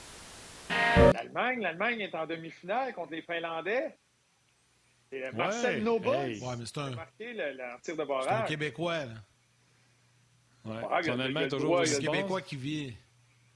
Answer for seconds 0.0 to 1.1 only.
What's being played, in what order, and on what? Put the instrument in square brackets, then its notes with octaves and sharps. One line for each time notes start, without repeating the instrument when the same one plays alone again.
[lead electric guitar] G#3 A#3
[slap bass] B1 C#3 [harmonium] F#3 A#4 D5